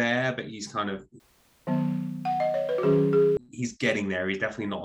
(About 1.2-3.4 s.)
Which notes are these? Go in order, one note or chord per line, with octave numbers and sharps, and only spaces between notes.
D#3 F#3 B3
F#5
D#5
C#5
B4
F#4
D#3 F#3 C#4 G#4
G#4